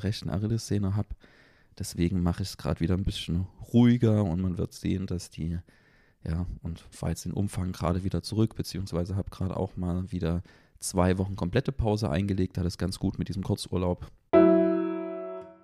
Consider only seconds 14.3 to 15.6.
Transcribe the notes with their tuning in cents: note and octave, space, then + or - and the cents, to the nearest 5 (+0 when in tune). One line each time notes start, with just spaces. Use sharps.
F#3 +10 E4 +0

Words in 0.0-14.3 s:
rechten Achillessehne habe. Deswegen mache ich es gerade wieder ein bisschen ruhiger und man wird sehen, dass die, ja, und fahre jetzt den Umfang gerade wieder zurück, beziehungsweise habe gerade auch mal wieder zwei Wochen komplette Pause eingelegt, hat es ganz gut mit diesem Kurzurlaub